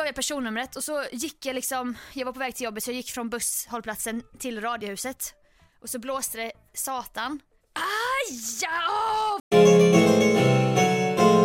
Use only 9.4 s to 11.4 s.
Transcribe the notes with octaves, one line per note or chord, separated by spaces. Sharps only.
C#3 F3 G#3 D5
C#5
D5
A2 E3 G#3 C#5
C5
C#5
C3 E3 G3
D3 F#3 C#5
A2 F3 G#3 C5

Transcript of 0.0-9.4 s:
gav jag personnumret och så gick jag liksom, jag var på väg till jobbet så jag gick från busshållplatsen till radiohuset. Och så blåste det satan. Aj! Ja,